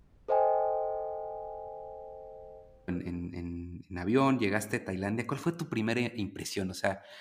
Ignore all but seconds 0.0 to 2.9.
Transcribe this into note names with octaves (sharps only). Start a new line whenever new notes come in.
A4 C5 D#5 G5 G#5